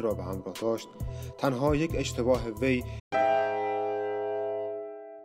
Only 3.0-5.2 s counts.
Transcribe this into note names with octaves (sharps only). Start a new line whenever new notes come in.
G#2 E5 G5